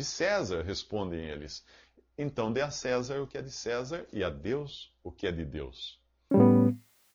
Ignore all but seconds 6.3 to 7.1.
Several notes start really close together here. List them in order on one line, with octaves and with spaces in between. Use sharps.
C#4 G3 A2 B3